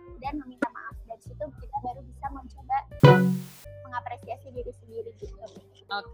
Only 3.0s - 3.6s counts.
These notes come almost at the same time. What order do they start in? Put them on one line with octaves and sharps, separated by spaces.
C#3 B4 F#3